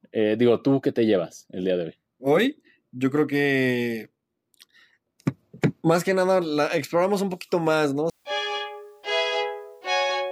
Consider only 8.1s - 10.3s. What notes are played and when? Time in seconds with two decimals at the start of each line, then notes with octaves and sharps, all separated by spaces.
8.27 G#4 D5 G#5
9.07 G#4 B4 E5 G#5
9.86 F#4 C#5 G#5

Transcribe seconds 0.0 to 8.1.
Eh, digo, ¿tú qué te llevas el día de hoy? Hoy, yo creo que más que nada la, exploramos un poquito más, ¿no?